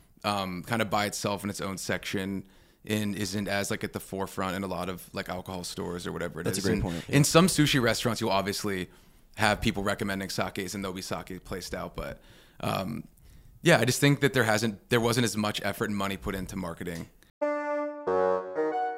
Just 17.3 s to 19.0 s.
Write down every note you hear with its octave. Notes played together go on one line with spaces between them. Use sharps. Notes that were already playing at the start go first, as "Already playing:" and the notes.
D4
F#2
D#3
F#5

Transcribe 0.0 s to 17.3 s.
um, kind of by itself in its own section and isn't as like at the forefront in a lot of like alcohol stores or whatever it is. That's a great And point, yeah. In some sushi restaurants, you'll obviously have people recommending sakes and there'll be sake placed out, but um, yeah, I just think that there hasn't there wasn't as much effort and money put into marketing.